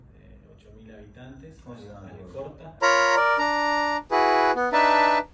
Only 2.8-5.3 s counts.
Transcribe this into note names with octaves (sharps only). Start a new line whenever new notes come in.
F4 A#4 C#5 A#5 B5
A#4 D5
D4 A#5
E4 F#4 G#4 B4
B3
D4 D#4 B4 E5 A5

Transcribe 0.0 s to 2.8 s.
eh, 8.000 habitantes. Alcorta.